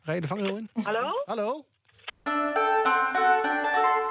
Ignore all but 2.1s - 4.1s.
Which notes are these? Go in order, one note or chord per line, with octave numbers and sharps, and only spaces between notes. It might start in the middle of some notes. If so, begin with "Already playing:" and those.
D4 E5
A4 G5
C4 F#5
F#4 A4 F#5
D4 G5
A5
F#4 A4
C6